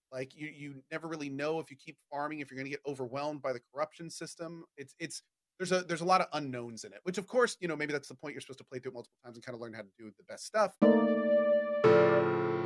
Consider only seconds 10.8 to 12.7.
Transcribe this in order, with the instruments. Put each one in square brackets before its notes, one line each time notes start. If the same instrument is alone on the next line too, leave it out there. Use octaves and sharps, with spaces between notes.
[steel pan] A3 A#3 D#4 [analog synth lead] D5
[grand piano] A2 C#3 F3 [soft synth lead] A4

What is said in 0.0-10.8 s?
Like you you never really know if you keep farming if you're going to get overwhelmed by the corruption system. It's it's there's a there's a lot of unknowns in it, which of course you know maybe that's the point you're supposed to play through it multiple times and kind of learn how to do the best stuff.